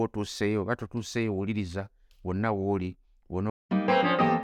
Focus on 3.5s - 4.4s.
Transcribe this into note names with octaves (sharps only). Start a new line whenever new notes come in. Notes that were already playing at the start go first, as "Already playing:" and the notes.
G3 A#3 D#4
A3 A#3 C4 B4
F3 C#4 D4
E2 A#3 G4 A4 D#5